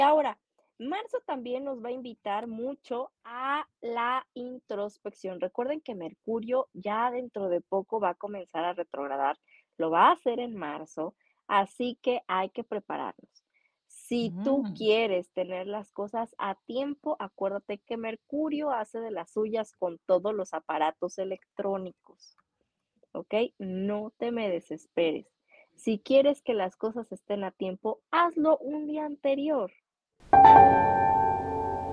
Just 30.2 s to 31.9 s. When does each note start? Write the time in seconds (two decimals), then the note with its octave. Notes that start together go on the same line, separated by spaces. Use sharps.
30.33 G5
30.44 A5
30.56 G5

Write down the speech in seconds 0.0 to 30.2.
ahora, marzo también nos va a invitar mucho a la introspección. Recuerden que Mercurio ya dentro de poco va a comenzar a retrogradar, lo va a hacer en marzo, así que hay que prepararnos. Si tú Mm. quieres tener las cosas a tiempo, acuérdate que Mercurio hace de las suyas con todos los aparatos electrónicos. ¿ok? No te me desesperes. Si quieres que las cosas estén a tiempo, hazlo un día anterior,